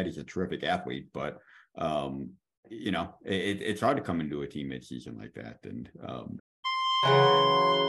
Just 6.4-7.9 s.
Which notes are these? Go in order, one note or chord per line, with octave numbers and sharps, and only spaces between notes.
C6
C#3 E3 F#3